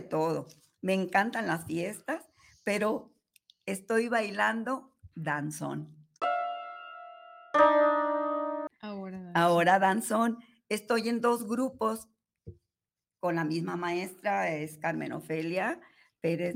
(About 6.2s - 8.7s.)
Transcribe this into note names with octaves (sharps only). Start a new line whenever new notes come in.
E5 F5
D4 D#4